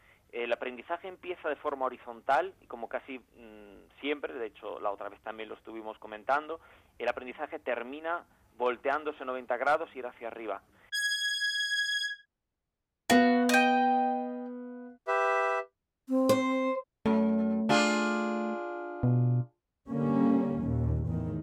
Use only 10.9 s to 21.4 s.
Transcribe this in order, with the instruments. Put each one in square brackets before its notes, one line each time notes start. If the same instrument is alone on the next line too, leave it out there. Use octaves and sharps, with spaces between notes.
[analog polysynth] G#6
[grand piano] B3 F5 [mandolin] F#4
[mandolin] D#5 G5
[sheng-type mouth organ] G4 B4 E5
[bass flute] C4
[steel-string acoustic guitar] C5
[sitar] F#2 [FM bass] A3
[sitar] D4 F4 G#4
[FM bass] B2
[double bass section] D3 G3 A#3 C#4
D#2 A#2
E2 A2 D#3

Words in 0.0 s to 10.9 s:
El aprendizaje empieza de forma horizontal y como casi mm, siempre, de hecho la otra vez también lo estuvimos comentando, el aprendizaje termina volteándose 90 grados ir hacia arriba.